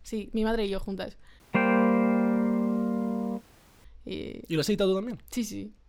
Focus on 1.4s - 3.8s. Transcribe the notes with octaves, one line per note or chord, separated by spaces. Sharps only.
G3 A#3 C5 G5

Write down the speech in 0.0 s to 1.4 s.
Sí, mi madre y yo juntas.